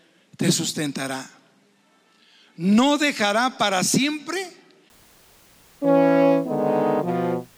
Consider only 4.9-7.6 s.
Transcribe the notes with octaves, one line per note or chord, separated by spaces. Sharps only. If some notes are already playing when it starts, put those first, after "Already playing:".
E3 C#4
D3 D#3 G#3 B3 D#4
B2 F3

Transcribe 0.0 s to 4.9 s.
Te sustentará. No dejará para siempre